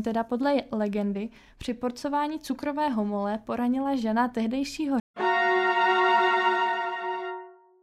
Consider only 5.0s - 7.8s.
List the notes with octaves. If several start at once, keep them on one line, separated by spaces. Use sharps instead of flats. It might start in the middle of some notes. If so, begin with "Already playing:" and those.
F#4 F5 A#5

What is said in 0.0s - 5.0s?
teda podle legendy při porcování cukrové homole poranila žena tehdejšího